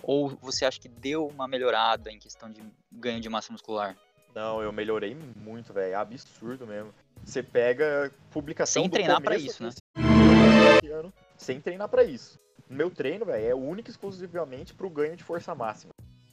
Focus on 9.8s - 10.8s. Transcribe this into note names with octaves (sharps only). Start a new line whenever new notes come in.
D#2 B2 D#3 A3 E4 C6
A4 C5 D5 D#5 A5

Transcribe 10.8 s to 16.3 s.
Ano, sem treinar para isso. Meu treino, velho, é único exclusivamente pro ganho de força máxima